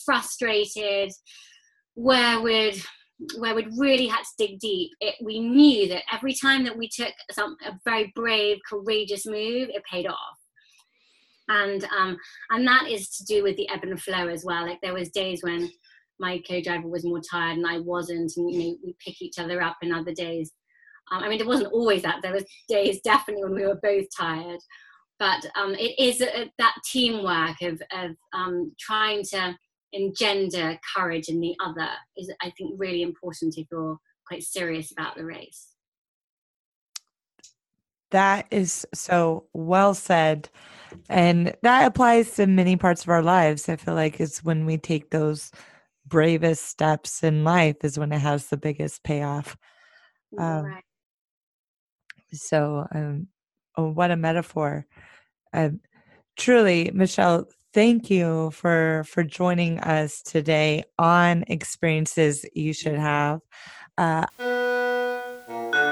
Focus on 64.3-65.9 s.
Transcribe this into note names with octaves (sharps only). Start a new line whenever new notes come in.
B3
A#2
D3 F#6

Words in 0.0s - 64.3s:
frustrated, where we'd where we'd really had to dig deep, it, we knew that every time that we took some, a very brave, courageous move, it paid off. And um, and that is to do with the ebb and flow as well. Like there was days when my co-driver was more tired and I wasn't, and you know we pick each other up. In other days, um, I mean, it wasn't always that. There was days definitely when we were both tired, but um, it is a, that teamwork of of um, trying to engender courage in the other is I think really important if you're quite serious about the race. That is so well said. And that applies to many parts of our lives. I feel like it's when we take those bravest steps in life is when it has the biggest payoff. Um, right. So, um, oh, what a metaphor. Um, truly, Michelle, thank you for for joining us today on experiences you should have uh,